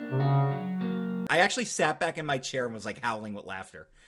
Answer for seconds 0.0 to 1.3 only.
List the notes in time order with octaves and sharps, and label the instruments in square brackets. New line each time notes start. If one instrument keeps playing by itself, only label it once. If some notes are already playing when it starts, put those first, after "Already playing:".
Already playing: [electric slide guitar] A#3 D4
[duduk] C3
[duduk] C#3 [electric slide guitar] F#4
[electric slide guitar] F#3
A#3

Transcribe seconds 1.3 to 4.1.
I actually sat back in my chair and was like howling with laughter.